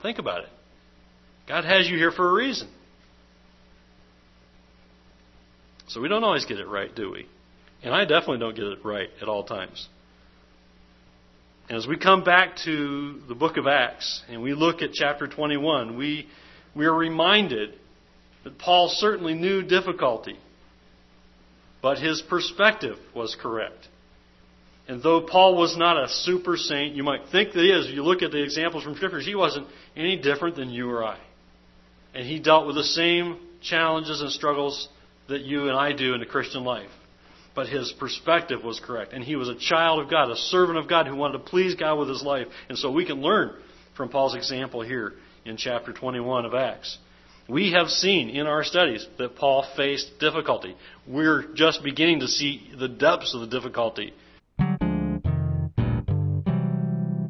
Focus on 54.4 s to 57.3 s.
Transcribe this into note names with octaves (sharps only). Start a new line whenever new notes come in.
D3 F#3 G3
D2 F3 G#3 D4
F2 C3 D#3
A1 D2 G2 A#2
G2 D3
C3 E3 F#3 G3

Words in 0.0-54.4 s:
Think about it. God has you here for a reason. So we don't always get it right, do we? And I definitely don't get it right at all times. And as we come back to the book of Acts and we look at chapter 21, we, we are reminded that Paul certainly knew difficulty, but his perspective was correct. And though Paul was not a super saint, you might think that he is. If you look at the examples from Scriptures, he wasn't any different than you or I. And he dealt with the same challenges and struggles that you and I do in the Christian life but his perspective was correct. And he was a child of God, a servant of God who wanted to please God with his life. And so we can learn from Paul's example here in chapter 21 of Acts. We have seen in our studies that Paul faced difficulty. We're just beginning to see the depths of the difficulty